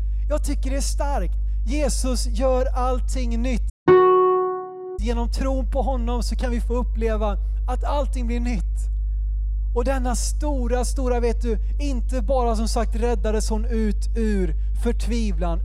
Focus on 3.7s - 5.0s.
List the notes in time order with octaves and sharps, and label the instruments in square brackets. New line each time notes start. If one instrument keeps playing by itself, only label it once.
[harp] F#4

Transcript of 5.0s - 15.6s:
Genom tron på honom så kan vi få uppleva att allting blir nytt. Och denna stora, stora, vet du, inte bara som sagt räddades hon ut ur förtvivlan,